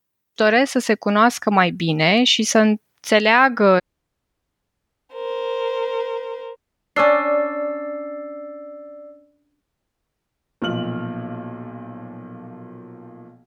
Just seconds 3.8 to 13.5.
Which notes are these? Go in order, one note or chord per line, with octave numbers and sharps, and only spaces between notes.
A#4 C5
C#4 D4 D5 E6 C7
B1 A#2 F3 F6 F#7